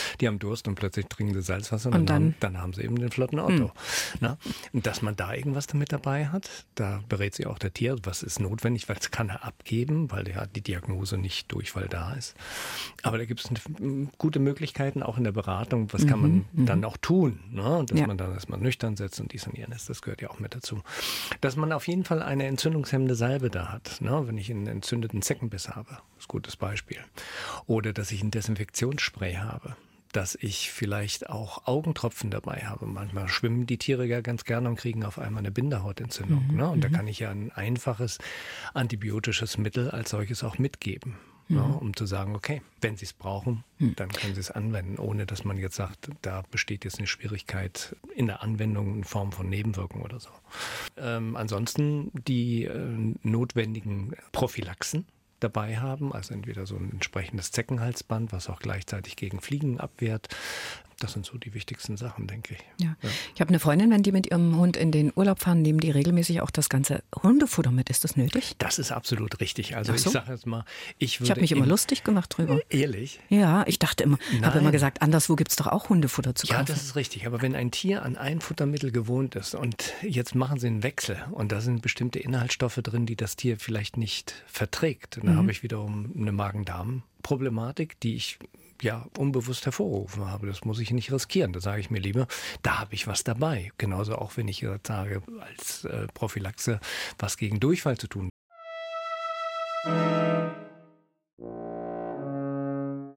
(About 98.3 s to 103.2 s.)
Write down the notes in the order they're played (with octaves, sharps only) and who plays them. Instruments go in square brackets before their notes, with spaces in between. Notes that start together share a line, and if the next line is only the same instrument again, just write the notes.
[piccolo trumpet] E5
[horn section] D3 G#3 D#4 [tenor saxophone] E3
[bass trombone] A#1
C#3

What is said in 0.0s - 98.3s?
Die haben Durst und plötzlich trinken sie Salzwasser und, und dann, haben, dann, haben, sie eben den flotten Otto. Mhm. Und dass man da irgendwas damit dabei hat, da berät sie auch der Tier, was ist notwendig, was kann er abgeben, weil ja die Diagnose nicht Durchfall da ist. Aber da gibt es gute Möglichkeiten, auch in der Beratung, was kann man mhm. mhm. dann auch tun, ne? dass ja. man dann erstmal nüchtern setzt und dies und jenes, das gehört ja auch mit dazu. Dass man auf jeden Fall eine entzündungshemmende Salbe da hat, ne? wenn ich einen entzündeten Zeckenbiss habe, ist ein gutes Beispiel. Oder dass ich ein Desinfektionsspray habe dass ich vielleicht auch Augentropfen dabei habe. Manchmal schwimmen die Tiere ja ganz gerne und kriegen auf einmal eine Bindehautentzündung. Mhm. Ne? Und da mhm. kann ich ja ein einfaches antibiotisches Mittel als solches auch mitgeben. Mhm. Ja, um zu sagen, okay, wenn Sie es brauchen, mhm. dann können Sie es anwenden, ohne dass man jetzt sagt, da besteht jetzt eine Schwierigkeit in der Anwendung in Form von Nebenwirkungen oder so. Ähm, ansonsten die äh, notwendigen Prophylaxen dabei haben, also entweder so ein entsprechendes Zeckenhalsband, was auch gleichzeitig gegen Fliegen abwehrt, das sind so die wichtigsten Sachen, denke ich. Ja. ja. Ich habe eine Freundin, wenn die mit ihrem Hund in den Urlaub fahren, nehmen die regelmäßig auch das ganze Hundefutter mit. Ist das nötig? Das ist absolut richtig. Also so. ich sage jetzt mal, ich würde. Ich habe mich immer lustig gemacht drüber. Ehrlich? Ja, ich dachte immer, habe immer gesagt, anderswo gibt es doch auch Hundefutter zu kaufen. Ja, das ist richtig. Aber wenn ein Tier an ein Futtermittel gewohnt ist und jetzt machen sie einen Wechsel und da sind bestimmte Inhaltsstoffe drin, die das Tier vielleicht nicht verträgt, dann mhm. habe ich wiederum eine Magen-Darm-Problematik, die ich ja unbewusst hervorgerufen habe. Das muss ich nicht riskieren. Da sage ich mir lieber, da habe ich was dabei. Genauso auch wenn ich sage, als äh, Prophylaxe was gegen Durchfall zu tun.